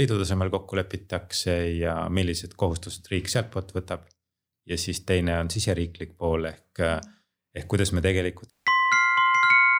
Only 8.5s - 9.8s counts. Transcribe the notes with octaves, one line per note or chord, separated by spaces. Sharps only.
C6 B6
F6 C7
C6
C7
F6
C#7